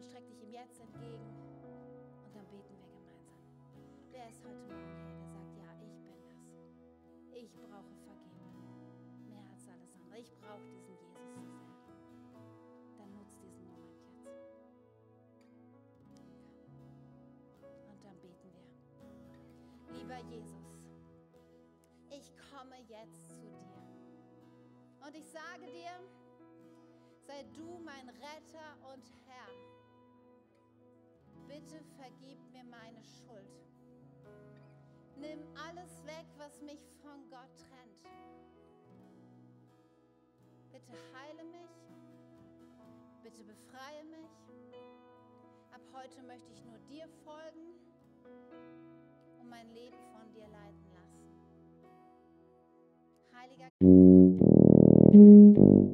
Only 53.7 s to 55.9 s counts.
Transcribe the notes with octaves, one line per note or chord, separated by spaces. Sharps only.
F#2
D#1
G#3
G1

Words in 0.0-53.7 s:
streck dich ihm jetzt entgegen und dann beten wir gemeinsam. Wer ist heute Morgen hier, der sagt, ja, ich bin das. Ich brauche Vergebung. Mehr als alles andere. Ich brauche diesen Jesus so sehr. Dann nutzt diesen Moment jetzt. Und dann beten wir. Lieber Jesus, komme jetzt zu dir. Und ich sage dir, sei du mein Retter und Herr. Bitte vergib mir meine Schuld. Nimm alles weg, was mich von Gott trennt. Bitte heile mich. Bitte befreie mich. Ab heute möchte ich nur dir folgen und mein Leben von dir leiten. Heiliger